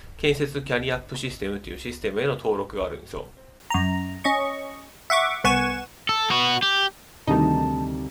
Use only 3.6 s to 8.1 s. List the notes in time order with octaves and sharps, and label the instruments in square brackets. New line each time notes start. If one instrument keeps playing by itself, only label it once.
[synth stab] F#2 A#5
C#4 D#5 C#6
E5 F#5 C#6 D6
C2 B3 F#5 G#5 C#6 E7
[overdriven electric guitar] A4
B3 F#4
G4
[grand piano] D2 C3 G3 [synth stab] D#3 D#4 [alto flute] A5